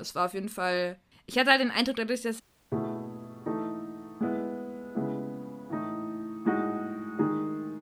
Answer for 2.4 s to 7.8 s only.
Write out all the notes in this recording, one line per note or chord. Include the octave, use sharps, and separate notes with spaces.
B2 A3 E4 G#4
E3 A3 D#4 A4
G#3 B3 E4
C#3 G#3 B3 E4
A2 E3 A3 D#4
A2 G#3 D#4 F#4
D#3 G#3 D#4 G#4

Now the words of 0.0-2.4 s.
es war auf jeden Fall ich hatte halt den Eindruck, dadurch, dass